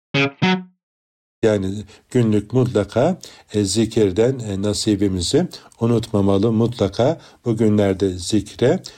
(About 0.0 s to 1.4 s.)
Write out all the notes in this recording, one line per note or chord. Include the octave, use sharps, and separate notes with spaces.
C#3
F#3